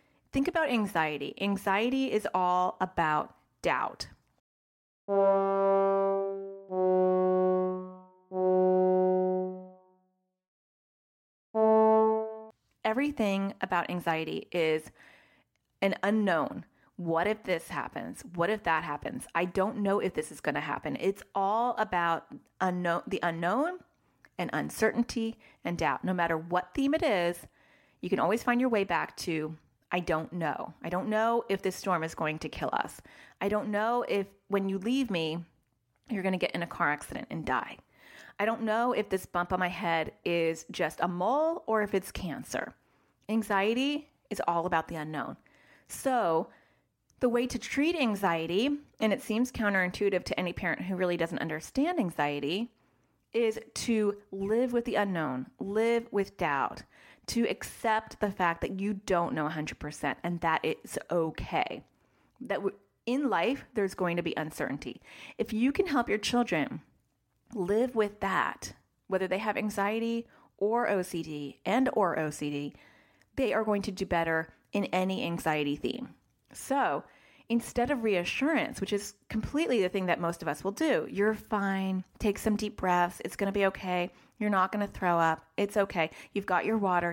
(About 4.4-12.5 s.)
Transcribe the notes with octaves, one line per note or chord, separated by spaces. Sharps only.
G3
F#3
F#3
A3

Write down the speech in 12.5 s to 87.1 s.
Everything about anxiety is an unknown. What if this happens? What if that happens? I don't know if this is going to happen. It's all about unknown, the unknown and uncertainty and doubt. No matter what theme it is, you can always find your way back to I don't know. I don't know if this storm is going to kill us. I don't know if when you leave me, you're going to get in a car accident and die. I don't know if this bump on my head is just a mole or if it's cancer. Anxiety is all about the unknown. So, the way to treat anxiety, and it seems counterintuitive to any parent who really doesn't understand anxiety, is to live with the unknown, live with doubt, to accept the fact that you don't know 100% and that it's okay. That in life, there's going to be uncertainty. If you can help your children live with that, whether they have anxiety or OCD and or OCD, they are going to do better in any anxiety theme. So, instead of reassurance, which is completely the thing that most of us will do. You're fine. Take some deep breaths. It's going to be okay. You're not going to throw up. It's okay. You've got your water.